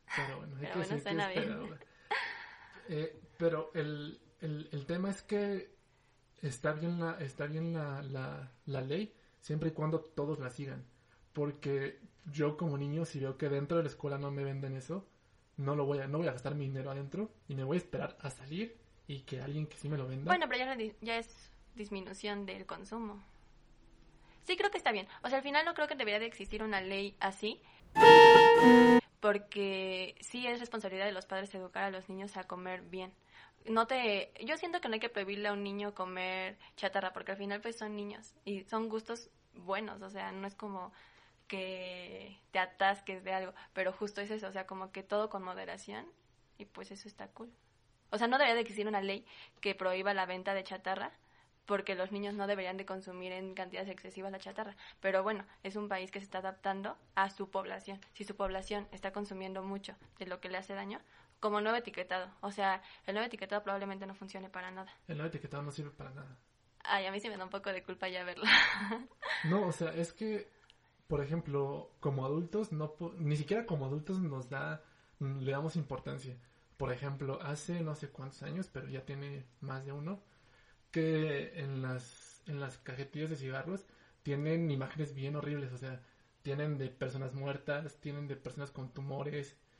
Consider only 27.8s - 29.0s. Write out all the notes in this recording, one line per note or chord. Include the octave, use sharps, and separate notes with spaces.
A#4 A5
B3 A#4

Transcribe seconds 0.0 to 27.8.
pero bueno, hay que decir que es pedagoga. Eh, pero el, el, el, tema es que está bien la, está bien la, la, la ley siempre y cuando todos la sigan. Porque yo como niño, si veo que dentro de la escuela no me venden eso, no lo voy a, no voy a gastar mi dinero adentro y me voy a esperar a salir y que alguien que sí me lo venda. Bueno, pero ya, ya es disminución del consumo. Sí, creo que está bien. O sea, al final no creo que debería de existir una ley así,